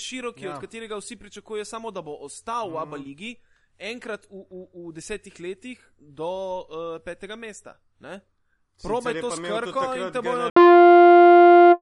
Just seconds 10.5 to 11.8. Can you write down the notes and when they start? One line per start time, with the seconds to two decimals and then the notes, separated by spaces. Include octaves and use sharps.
10.56 F4